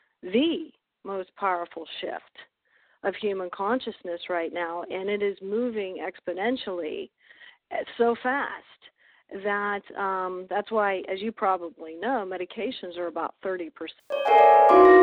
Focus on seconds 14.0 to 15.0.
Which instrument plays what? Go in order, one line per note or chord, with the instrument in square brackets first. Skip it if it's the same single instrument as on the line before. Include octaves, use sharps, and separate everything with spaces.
[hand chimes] C#5 D5
A4 A#4 C#5 E5 F#5 G#5
D5
B4
D#4 E4 F#4 F5 C6 D6
A#6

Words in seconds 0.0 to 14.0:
the most powerful shift of human consciousness right now, and it is moving exponentially so fast that um, that's why, as you probably know, medications are about 30%